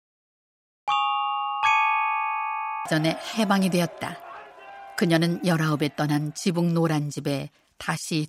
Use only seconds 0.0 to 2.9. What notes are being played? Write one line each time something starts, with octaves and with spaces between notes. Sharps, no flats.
G#5 C#6 D#6 F7
A5 D6 G#6 C#7 D#7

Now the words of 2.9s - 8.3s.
전에 해방이 되었다. 그녀는 열아홉에 떠난 지붕 노란 집에 다시